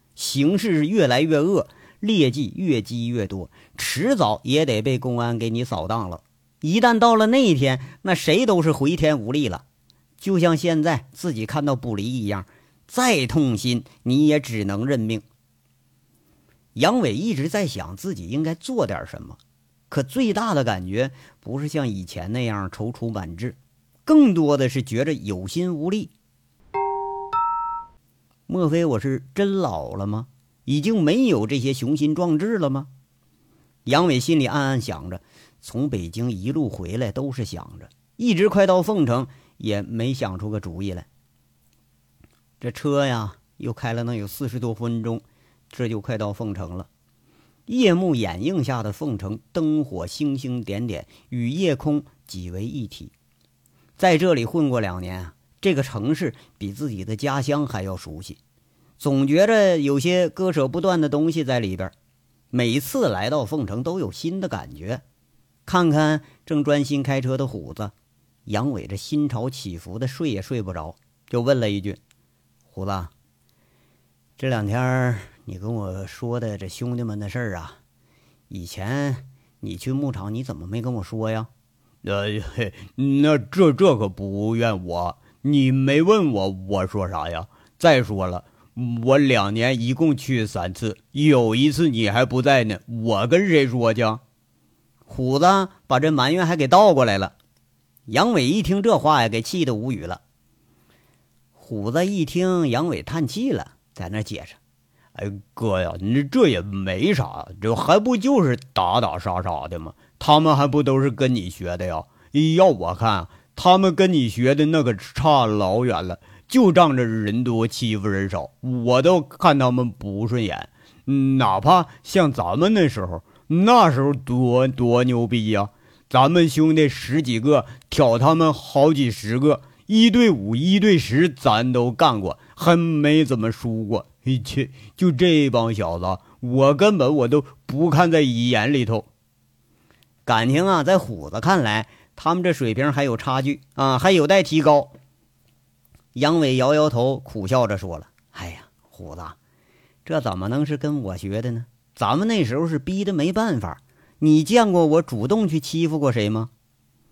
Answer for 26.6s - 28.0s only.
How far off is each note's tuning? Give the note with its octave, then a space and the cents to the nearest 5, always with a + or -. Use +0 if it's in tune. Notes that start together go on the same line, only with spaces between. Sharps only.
G4 +20 G5 -5 A#5 +5
A#5 +0 E6 +0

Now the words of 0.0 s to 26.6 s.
形势是越来越恶，劣迹越积越多，迟早也得被公安给你扫荡了。一旦到了那一天，那谁都是回天无力了。就像现在自己看到不离一样，再痛心，你也只能认命。杨伟一直在想自己应该做点什么，可最大的感觉不是像以前那样踌躇满志，更多的是觉着有心无力。